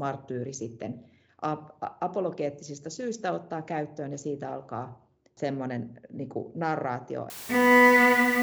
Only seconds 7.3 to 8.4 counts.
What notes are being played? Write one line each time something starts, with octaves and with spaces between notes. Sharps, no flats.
B3 B4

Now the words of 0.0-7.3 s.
Marttyyri sitten apologeettisista syistä ottaa käyttöön ja siitä alkaa semmoinen niin narraatio,